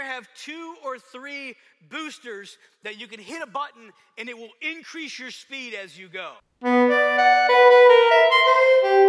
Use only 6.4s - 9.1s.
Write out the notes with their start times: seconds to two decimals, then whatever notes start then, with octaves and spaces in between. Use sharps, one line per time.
6.64 B3
6.90 D5
7.18 F#5
7.49 B4
7.70 B4
7.89 A#4
8.11 E5
8.31 C6
8.47 C5
8.83 G4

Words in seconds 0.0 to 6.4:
have two or three boosters that you can hit a button and it will increase your speed as you go